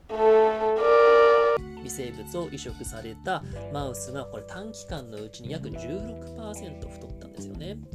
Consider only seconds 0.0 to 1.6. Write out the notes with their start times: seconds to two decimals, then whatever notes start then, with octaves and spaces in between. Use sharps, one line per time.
0.14 A3 A4
0.81 A#4 D5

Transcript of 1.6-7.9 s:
微生物を移植されたマウスがこれ短期間のうちに約16%太ったんですよね。